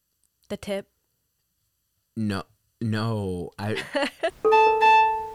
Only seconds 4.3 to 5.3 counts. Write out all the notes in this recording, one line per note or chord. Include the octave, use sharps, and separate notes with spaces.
A4
A5
A#4
A5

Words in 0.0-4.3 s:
The tip? no no I